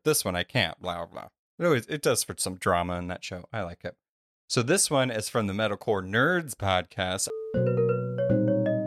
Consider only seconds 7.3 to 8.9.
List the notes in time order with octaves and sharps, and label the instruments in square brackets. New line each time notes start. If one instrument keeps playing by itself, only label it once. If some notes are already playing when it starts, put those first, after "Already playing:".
Already playing: [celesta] A4
[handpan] B2 F#3 A#3 [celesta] C5
[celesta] B4
A#4
B4
C#5
[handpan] A#2 G3 C4 D#4 [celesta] C5
[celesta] C#5
D#5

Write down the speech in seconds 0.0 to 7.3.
this one I can't. Blah blah. It always it does for some drama in that show. I like it. So this one is from the Metalcore Nerds podcast.